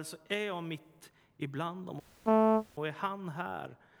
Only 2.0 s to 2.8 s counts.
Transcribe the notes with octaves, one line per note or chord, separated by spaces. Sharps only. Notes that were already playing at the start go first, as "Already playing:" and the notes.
A3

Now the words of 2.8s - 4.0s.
Och är han här,